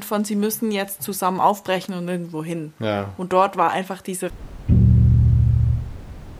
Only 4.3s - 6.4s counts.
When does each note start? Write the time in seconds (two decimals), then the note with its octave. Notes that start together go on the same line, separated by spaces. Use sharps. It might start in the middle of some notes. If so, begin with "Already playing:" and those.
4.68 F1 D2 A#2 F#3